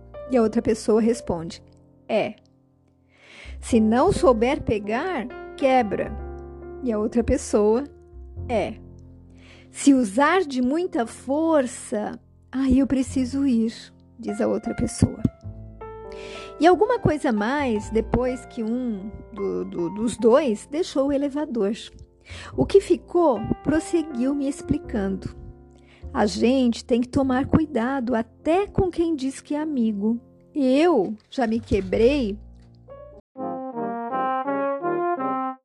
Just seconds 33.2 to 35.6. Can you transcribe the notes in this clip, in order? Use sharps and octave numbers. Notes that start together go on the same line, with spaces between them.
G#1 G#2 F3 C4
G2 D#3 G3 A#3
G#1 G2 F3 G#3 C4
C#2 C#3 G3 C#4
D#2 D#3 G3 F4
C#2 C#3 G3 C4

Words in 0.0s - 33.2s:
E a outra pessoa responde: é. Se não souber pegar, quebra. E a outra pessoa: é. Se usar de muita força, aí eu preciso ir, diz a outra pessoa. E alguma coisa mais depois que um do, do, dos dois deixou o elevador. O que ficou prosseguiu me explicando. A gente tem que tomar cuidado até com quem diz que é amigo. Eu já me quebrei